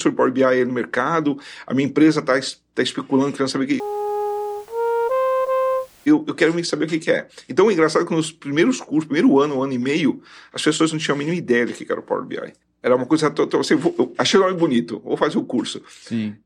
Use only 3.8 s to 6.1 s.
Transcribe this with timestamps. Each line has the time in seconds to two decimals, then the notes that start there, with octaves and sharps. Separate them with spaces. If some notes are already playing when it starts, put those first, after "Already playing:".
Already playing: G#4
4.71 A#4
5.09 C5
5.47 C5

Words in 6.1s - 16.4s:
Eu, eu quero saber o que, que é. Então, o engraçado é que nos primeiros cursos, primeiro ano, um ano e meio, as pessoas não tinham a mínima ideia do que que era o Power BI. Era uma coisa. Assim, eu achei o nome bonito, vou fazer o curso. Sim.